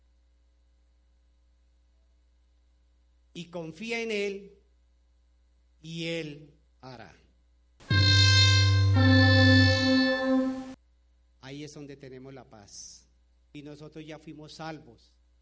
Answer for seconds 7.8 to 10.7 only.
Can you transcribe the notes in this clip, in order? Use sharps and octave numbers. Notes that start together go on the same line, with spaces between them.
G2 C5
C4 A4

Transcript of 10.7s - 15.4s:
Ahí es donde tenemos la paz. Y nosotros ya fuimos salvos